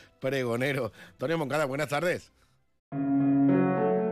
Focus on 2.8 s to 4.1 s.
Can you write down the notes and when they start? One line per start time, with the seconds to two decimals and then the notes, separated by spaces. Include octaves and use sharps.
2.92 C#3
3.20 C#3
3.49 F#3
3.77 A3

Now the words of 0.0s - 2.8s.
pregonero. Antonio Moncada, buenas tardes.